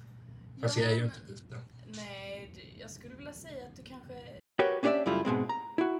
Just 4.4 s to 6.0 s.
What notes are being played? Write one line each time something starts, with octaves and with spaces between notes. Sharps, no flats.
F#4 G4 A#4 B4 C#5 G5
C#4 D4 G4 C#5 D5 E5
F#2 C#3 G3 A3 E4 F4
G#2 B2 G#3 C4
A#5
E4 F#4